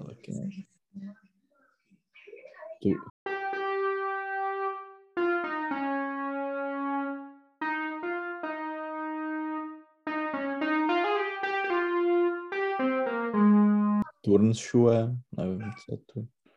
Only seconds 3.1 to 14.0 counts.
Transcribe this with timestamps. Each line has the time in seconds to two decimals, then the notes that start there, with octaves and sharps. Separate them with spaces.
3.26 G4
3.53 G4
5.17 F4
5.44 D#4
5.71 C#4
7.61 D#4
8.03 F4
8.43 D#4
10.07 D#4
10.33 C#4
10.61 D#4
10.89 F4
11.04 G#4
11.16 G4
11.43 G4
11.64 G4
11.70 F4
12.52 G4
12.79 C4
13.06 A#3
13.34 G#3